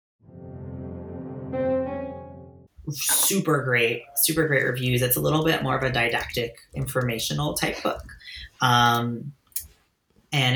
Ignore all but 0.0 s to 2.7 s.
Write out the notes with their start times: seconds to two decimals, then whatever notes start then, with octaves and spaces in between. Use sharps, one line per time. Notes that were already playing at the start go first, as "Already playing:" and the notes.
0.23 G1 F2 C3
1.52 C4
1.85 C#4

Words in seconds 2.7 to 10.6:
super great, super great reviews. It's a little bit more of a didactic, informational type book. Um, and